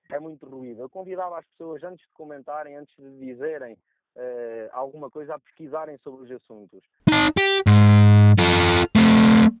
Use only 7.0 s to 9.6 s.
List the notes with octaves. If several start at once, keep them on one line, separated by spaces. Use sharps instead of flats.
D#4 A5
G4
G#2
F4 A4
A3 C4